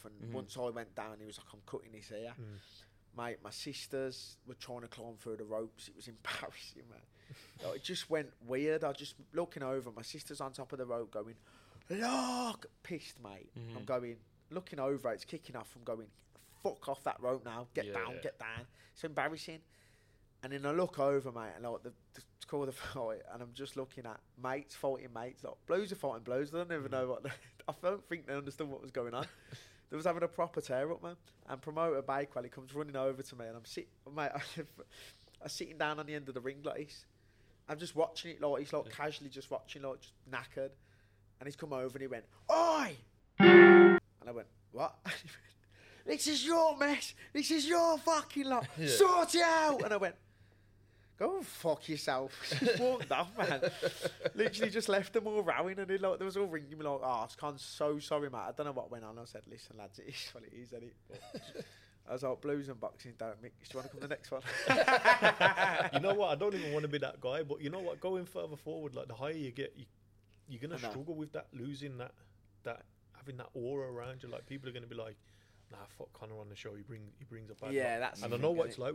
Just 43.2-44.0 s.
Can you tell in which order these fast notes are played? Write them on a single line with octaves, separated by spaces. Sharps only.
G3 F4 F#4